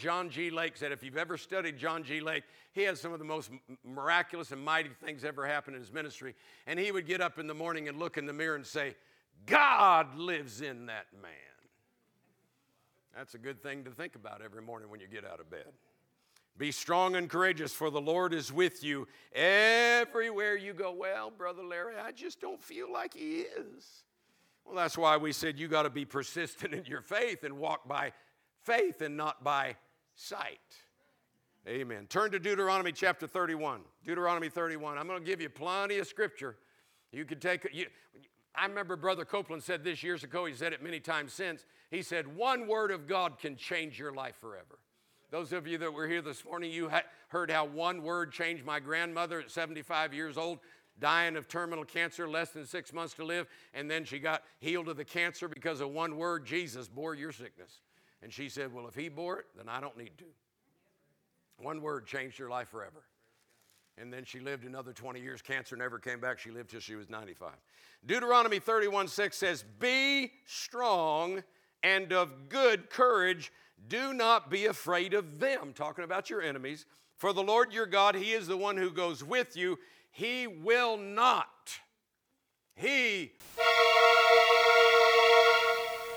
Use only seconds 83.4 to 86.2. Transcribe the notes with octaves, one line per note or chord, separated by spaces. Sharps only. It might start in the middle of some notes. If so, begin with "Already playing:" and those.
A#4 E5 F5 C#6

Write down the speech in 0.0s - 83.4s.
John G. Lake said. If you've ever studied John G. Lake, he has some of the most miraculous and mighty things ever happen in his ministry. And he would get up in the morning and look in the mirror and say, God lives in that man. That's a good thing to think about every morning when you get out of bed. Be strong and courageous, for the Lord is with you everywhere you go. Well, Brother Larry, I just don't feel like He is. Well, that's why we said you got to be persistent in your faith and walk by faith and not by sight. Amen. Turn to Deuteronomy chapter 31. Deuteronomy 31. I'm going to give you plenty of scripture. You could take, I remember Brother Copeland said this years ago, he said it many times since. He said, One word of God can change your life forever. Those of you that were here this morning, you heard how one word changed my grandmother at 75 years old, dying of terminal cancer, less than six months to live, and then she got healed of the cancer because of one word Jesus bore your sickness. And she said, Well, if he bore it, then I don't need to. One word changed your life forever. And then she lived another 20 years. Cancer never came back. She lived till she was 95. Deuteronomy 31 6 says, Be strong and of good courage. Do not be afraid of them. Talking about your enemies. For the Lord your God, He is the one who goes with you. He will not. He